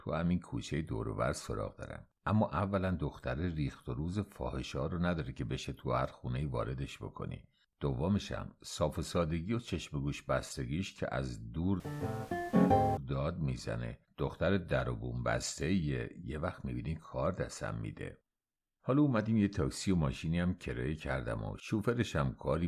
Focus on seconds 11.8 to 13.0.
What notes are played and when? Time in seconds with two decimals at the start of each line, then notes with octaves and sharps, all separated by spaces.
11.85 D3
12.01 A2 C3
12.31 F4
12.53 C#3 E3 F#3 G#3 A3 C4
12.70 D2 G#2 C4 C5 G5